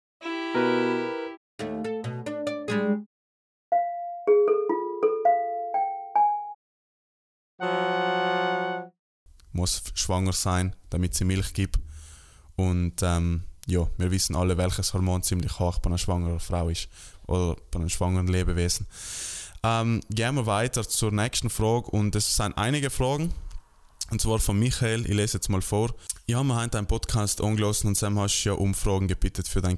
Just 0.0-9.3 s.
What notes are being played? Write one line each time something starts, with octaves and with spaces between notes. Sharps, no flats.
E4 G4
B2 A#4 B4
D#2 A3
A4
B2
D4
D5
G3 G#3 G#4
F5
G#4
A4
F4
A4
F5
G5
G#5
F3 F#3 F#5